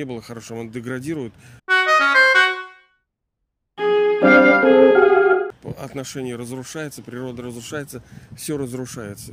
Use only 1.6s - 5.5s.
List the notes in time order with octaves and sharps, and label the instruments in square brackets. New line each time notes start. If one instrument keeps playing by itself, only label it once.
[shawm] F#4
D#5
C#4
C5
F#4
[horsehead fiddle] G#4
[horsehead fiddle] G3 F5 [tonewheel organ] C4 D4
[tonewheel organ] C4 A4 [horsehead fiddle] G#4
[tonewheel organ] F#4 G4 F5